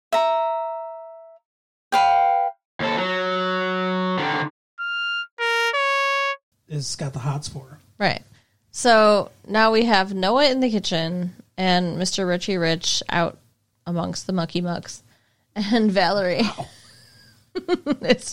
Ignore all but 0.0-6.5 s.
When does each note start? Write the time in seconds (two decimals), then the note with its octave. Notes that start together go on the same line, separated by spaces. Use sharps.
0.12 E5 A#5
1.92 B4 F5 G5
2.80 D#2 A4
2.98 F#3
4.19 D3 D#3
4.80 F6
5.40 A#4
5.75 C#5